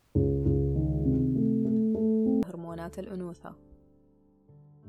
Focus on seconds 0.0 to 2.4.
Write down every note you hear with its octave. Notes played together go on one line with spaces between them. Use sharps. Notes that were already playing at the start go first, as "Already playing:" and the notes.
C#2
C#2
D#3
C3
A3
A3
A3
C4